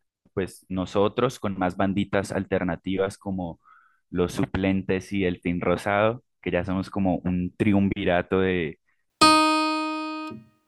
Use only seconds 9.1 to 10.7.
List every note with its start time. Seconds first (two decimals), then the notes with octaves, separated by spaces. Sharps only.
9.22 D#4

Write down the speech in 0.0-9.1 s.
pues nosotros con más banditas alternativas como Los Suplentes y El Fin Rosado, que ya somos como un triunvirato de,